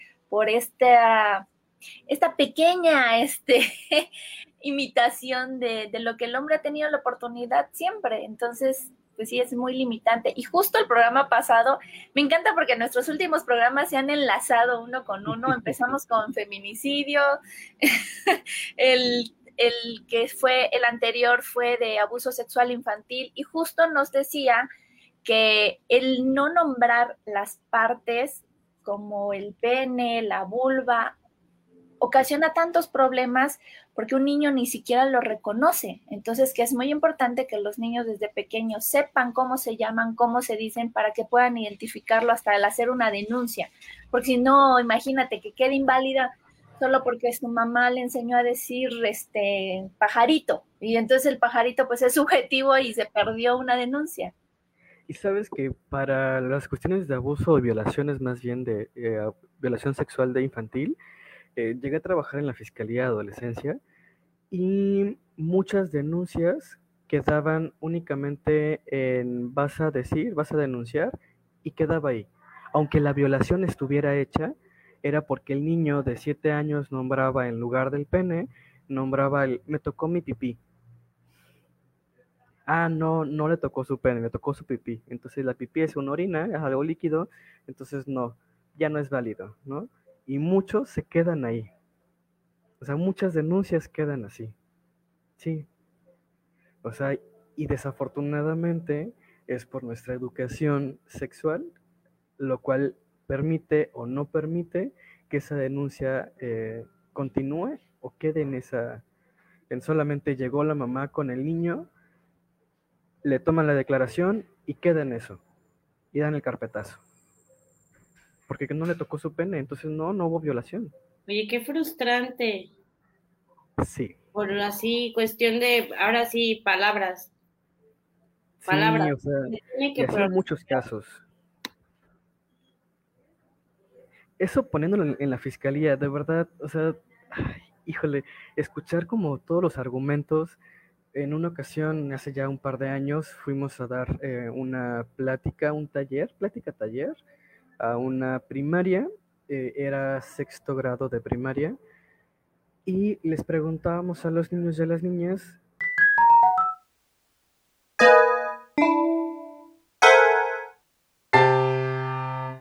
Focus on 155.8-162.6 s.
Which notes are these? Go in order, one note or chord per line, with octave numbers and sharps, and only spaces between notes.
B6
G#6
A#5
A#5
F#5
E6
A#3 B4 D#5 G#5
D4 E4
A4 A#4 C5 E5 F#5 G#5
C3 G4 A5 A6 C7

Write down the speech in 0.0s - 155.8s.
por esta esta pequeña este, imitación de, de, lo que el hombre ha tenido la oportunidad siempre. Entonces, pues sí, es muy limitante. Y justo el programa pasado, me encanta porque nuestros últimos programas se han enlazado uno con uno. Empezamos con feminicidio, el, el que fue, el anterior fue de abuso sexual infantil y justo nos decía que el no nombrar las partes como el pene, la vulva ocasiona tantos problemas porque un niño ni siquiera lo reconoce. Entonces, que es muy importante que los niños desde pequeños sepan cómo se llaman, cómo se dicen, para que puedan identificarlo hasta el hacer una denuncia. Porque si no, imagínate que quede inválida solo porque su mamá le enseñó a decir este pajarito. Y entonces el pajarito pues es subjetivo y se perdió una denuncia. Y sabes que para las cuestiones de abuso o violaciones, más bien de eh, violación sexual de infantil, eh, llegué a trabajar en la Fiscalía de Adolescencia y muchas denuncias quedaban únicamente en vas a decir, vas a denunciar y quedaba ahí. Aunque la violación estuviera hecha, era porque el niño de siete años nombraba en lugar del pene, nombraba el me tocó mi pipí. Ah, no, no le tocó su pene, me tocó su pipí. Entonces la pipí es una orina, es algo líquido, entonces no, ya no es válido, ¿no? Y muchos se quedan ahí. O sea, muchas denuncias quedan así. Sí. O sea, y desafortunadamente es por nuestra educación sexual, lo cual permite o no permite que esa denuncia eh, continúe o quede en esa, en solamente llegó la mamá con el niño, le toman la declaración y queda en eso, y dan el carpetazo. Porque no le tocó su pene, entonces no, no hubo violación. Oye, qué frustrante. Sí. Por así, cuestión de, ahora sí, palabras. Palabras. Sí, o sea, Tiene que en muchos casos. Eso poniéndolo en, en la fiscalía, de verdad, o sea, ay, híjole, escuchar como todos los argumentos. En una ocasión, hace ya un par de años, fuimos a dar eh, una plática, un taller, plática taller, a una primaria, eh, era sexto grado de primaria, y les preguntábamos a los niños y a las niñas